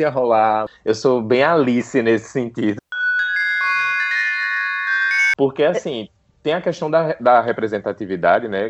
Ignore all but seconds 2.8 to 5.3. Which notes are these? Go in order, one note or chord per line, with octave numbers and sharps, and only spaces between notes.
F#6
G#6
C7
C#6
G#6
A6
A#6
A6
G#6
G6
C#7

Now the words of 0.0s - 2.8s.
ia rolar. Eu sou bem Alice nesse sentido.